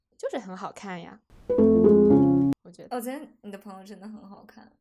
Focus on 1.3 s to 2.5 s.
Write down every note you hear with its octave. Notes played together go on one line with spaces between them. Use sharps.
B4
F2 A3 A4
F3
G#3 G#4
F2
C#3 F3 C#4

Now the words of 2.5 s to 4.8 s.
我觉得，我觉得你的朋友真的很好看。